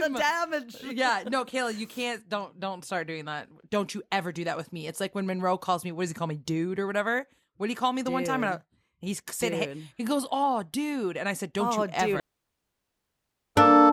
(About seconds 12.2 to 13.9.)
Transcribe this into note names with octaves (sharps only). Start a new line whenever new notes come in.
A#3 D4 A4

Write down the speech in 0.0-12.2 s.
the damage. yeah, no, Kayla, you can't. Don't don't start doing that. Don't you ever do that with me. It's like when Monroe calls me. What does he call me, dude or whatever? What did he call me the one time? And I, Dude. He said, hey, he goes, oh, dude, and I said, don't oh, you ever? dude.